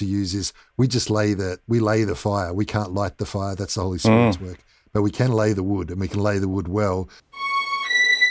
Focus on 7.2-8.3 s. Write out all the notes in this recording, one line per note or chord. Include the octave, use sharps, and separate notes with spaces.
C#6
B6